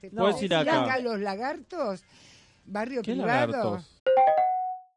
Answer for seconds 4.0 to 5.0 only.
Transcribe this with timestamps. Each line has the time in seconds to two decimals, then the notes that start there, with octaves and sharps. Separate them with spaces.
4.07 C5
4.17 G5
4.27 D#5
4.37 F#5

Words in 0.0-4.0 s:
Te No. Puedes puedes ir acá. los lagartos. Barrio ¿Qué privado. lagartos?